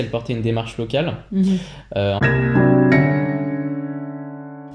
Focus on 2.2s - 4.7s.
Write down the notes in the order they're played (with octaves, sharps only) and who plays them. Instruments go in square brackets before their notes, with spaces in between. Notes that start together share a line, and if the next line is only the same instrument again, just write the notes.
[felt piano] C2 A#3 G#6 A#6 E7
C3 F#3 G3 C4 D4 F#4
D3 C#4 E5 A#6 C#7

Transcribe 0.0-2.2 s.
elle portait une démarche locale. Mhm. Euh, en